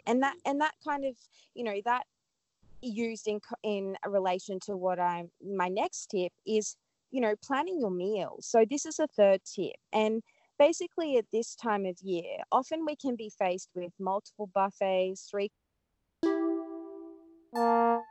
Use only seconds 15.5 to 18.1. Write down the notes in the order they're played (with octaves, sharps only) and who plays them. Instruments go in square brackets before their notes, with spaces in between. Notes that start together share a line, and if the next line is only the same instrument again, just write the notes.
[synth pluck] E4 G4
[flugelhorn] A#3 [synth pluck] A5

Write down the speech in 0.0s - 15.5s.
And that and that kind of, you know, that used in in relation to what I'm my next tip is you know planning your meals. So this is a third tip. And basically at this time of year often we can be faced with multiple buffets three